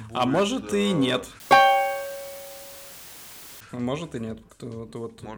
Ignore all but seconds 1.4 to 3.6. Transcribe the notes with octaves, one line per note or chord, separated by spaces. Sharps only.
C#5 G5